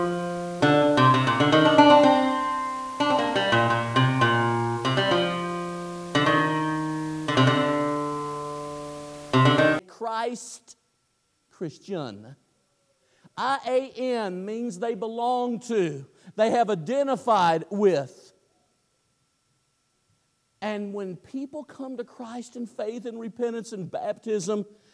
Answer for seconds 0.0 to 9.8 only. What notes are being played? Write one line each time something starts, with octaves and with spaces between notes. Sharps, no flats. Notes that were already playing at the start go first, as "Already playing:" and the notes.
Already playing: F3
D3
C3
C3
A#2
D3
D#3
D4
D4
C4
C4
D4
C4
A#3
G3
A#2
A#2
C3
A#2
C3
G3
F3
D3
D#3
D3
C3
D3
C3
D3
D#3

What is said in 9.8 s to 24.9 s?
Christ Christian. I A N means they belong to. they have identified with. And when people come to Christ in faith and repentance and baptism,